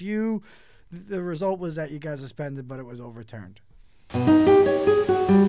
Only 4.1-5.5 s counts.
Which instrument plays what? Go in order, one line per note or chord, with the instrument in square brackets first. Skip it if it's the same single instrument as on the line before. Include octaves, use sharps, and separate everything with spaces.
[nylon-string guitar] B2
D#4
G4
C#5
G#4
F#4
G3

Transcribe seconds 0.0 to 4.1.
you the result was that you guys suspended but it was overturned?